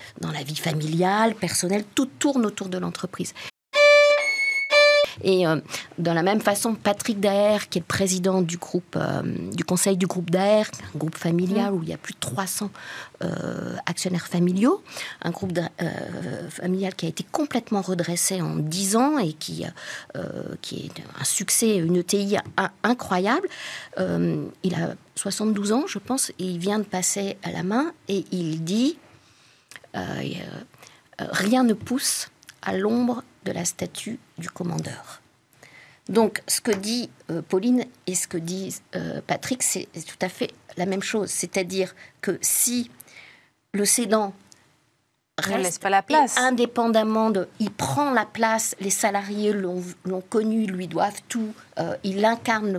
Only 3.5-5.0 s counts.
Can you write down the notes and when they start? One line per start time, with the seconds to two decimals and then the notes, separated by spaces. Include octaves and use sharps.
3.74 D5
4.20 C#7
4.70 D5